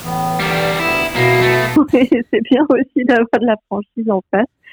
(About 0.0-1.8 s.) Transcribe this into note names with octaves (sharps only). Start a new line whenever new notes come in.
A2 E3 B3
D3 G3 G4 A#4
D2 B3 E4
B1 B2 A#3 B3 E4 A#5
A3 B3 A5